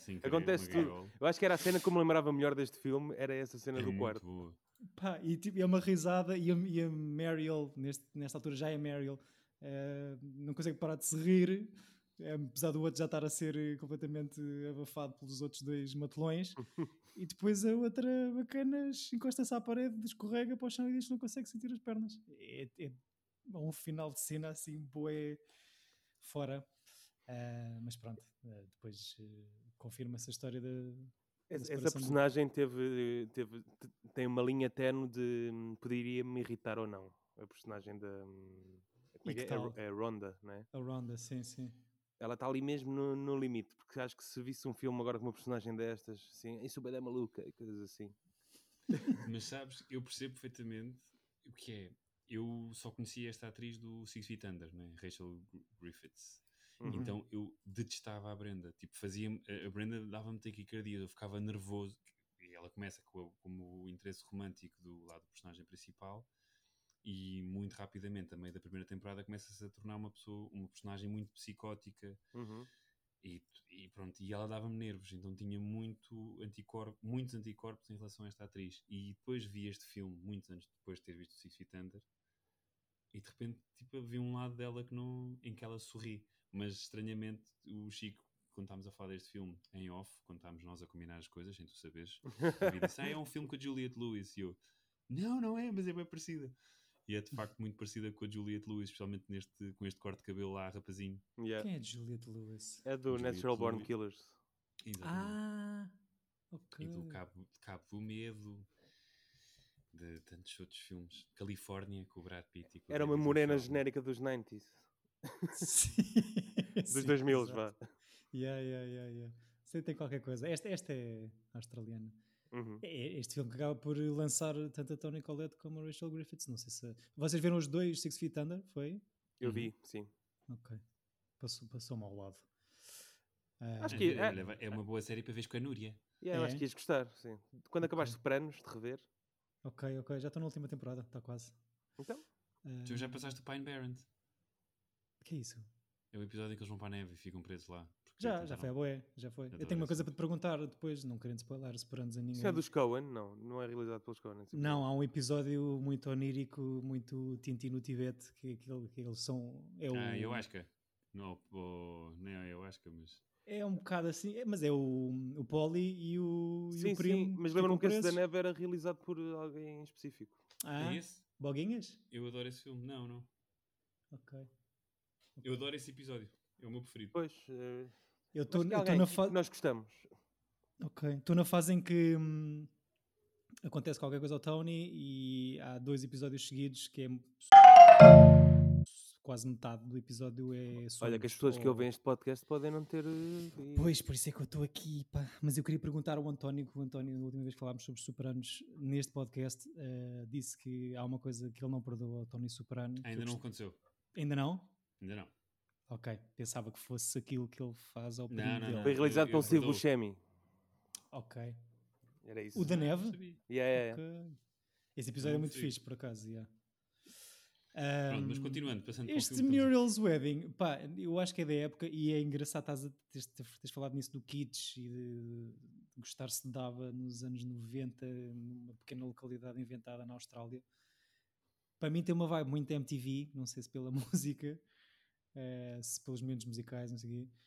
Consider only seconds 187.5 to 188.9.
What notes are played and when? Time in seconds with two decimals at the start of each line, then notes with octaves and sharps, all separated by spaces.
187.52 G5
187.64 F#5
187.76 F5
187.88 E5
188.00 F2 C#3 E3 A3 D#5